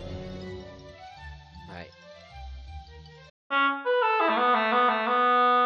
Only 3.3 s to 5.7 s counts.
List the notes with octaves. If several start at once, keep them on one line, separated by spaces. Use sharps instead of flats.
C#4
B4
A4
E4
A3
B3
A3
B3
A3
B3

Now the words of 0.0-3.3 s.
はい。